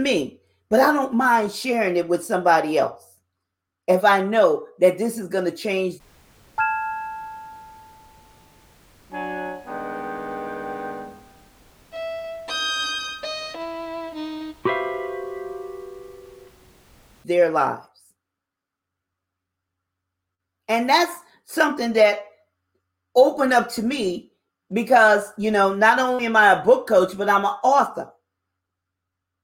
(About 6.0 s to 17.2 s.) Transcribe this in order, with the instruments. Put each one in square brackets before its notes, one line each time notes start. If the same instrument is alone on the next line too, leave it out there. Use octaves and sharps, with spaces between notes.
[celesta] A5 F6 G#6 E7
[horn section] F#3 D4 G#5
G2 D#3 G#3 B3 G5
[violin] E5
D#6 G6
D#5
E4
D#4
[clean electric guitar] F#4 G4 B4 C5 E5 F5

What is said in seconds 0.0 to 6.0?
me, but I don't mind sharing it with somebody else if I know that this is going to change